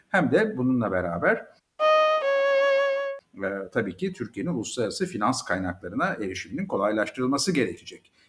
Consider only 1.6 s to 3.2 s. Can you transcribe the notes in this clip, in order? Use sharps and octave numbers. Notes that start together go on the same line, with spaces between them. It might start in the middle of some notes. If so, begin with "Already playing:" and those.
D#5
C#5